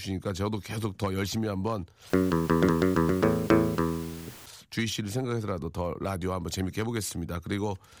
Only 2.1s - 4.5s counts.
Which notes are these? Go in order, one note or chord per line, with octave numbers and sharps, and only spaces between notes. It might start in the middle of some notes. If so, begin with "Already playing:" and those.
F#2
E2
E2
F#2
E2
F#2
E2
F#2
E2 A2
E2 A2
E2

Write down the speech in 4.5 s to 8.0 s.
주희 씨를 생각해서라도 더 라디오 한번 재밌게 해보겠습니다. 그리고